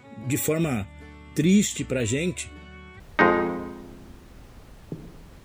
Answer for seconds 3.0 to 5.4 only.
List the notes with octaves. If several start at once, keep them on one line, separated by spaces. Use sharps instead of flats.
F2 G#3 D#4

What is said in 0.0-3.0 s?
de forma triste para a gente,